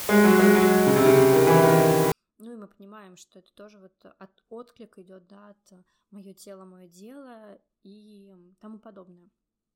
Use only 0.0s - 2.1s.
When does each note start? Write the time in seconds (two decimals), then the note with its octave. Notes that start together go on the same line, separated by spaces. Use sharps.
0.09 G#3
0.24 F#3
0.39 G#3
0.55 F#3
0.86 C#3
0.96 C3
1.06 C#3
1.32 D#3
1.47 E3
1.64 D#3